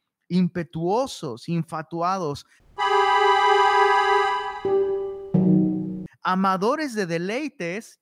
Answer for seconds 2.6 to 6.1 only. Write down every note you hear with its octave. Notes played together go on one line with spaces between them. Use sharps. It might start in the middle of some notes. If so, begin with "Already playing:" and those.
G4 G#4 B5
G4
D#3 F#3